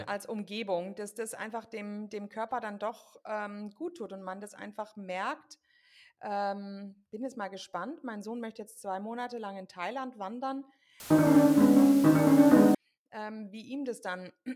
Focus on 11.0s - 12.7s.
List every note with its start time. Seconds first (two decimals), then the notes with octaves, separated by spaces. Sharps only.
11.10 D#3 D#4
11.18 D4
11.27 C#4
11.35 D4
11.57 G#3 B3 C#4
11.77 C#4
12.04 D#3 D#4
12.15 D4
12.27 C#4
12.38 D4
12.51 G#3 B3 D#4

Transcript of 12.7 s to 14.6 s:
ähm, wie ihm das dann